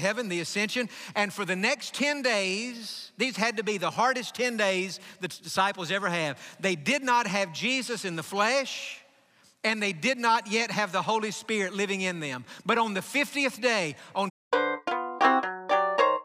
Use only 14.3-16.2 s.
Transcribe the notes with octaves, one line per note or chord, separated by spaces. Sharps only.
D3 B4 C5
B3 F4
C4 E4 F#4 G4
F#3
F#3 G4 D5
D#3 C5 C#5 A#5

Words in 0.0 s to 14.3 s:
heaven, the ascension. And for the next 10 days, these had to be the hardest 10 days the disciples ever have. They did not have Jesus in the flesh and they did not yet have the Holy Spirit living in them. But on the 50th day, on